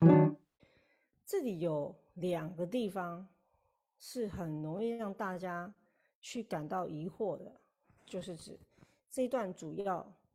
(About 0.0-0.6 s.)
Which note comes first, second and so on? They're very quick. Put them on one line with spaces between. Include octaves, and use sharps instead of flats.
E3 F#3 D4 D#3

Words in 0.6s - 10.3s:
这里有两个地方是很容易让大家去感到疑惑的，就是指这一段主要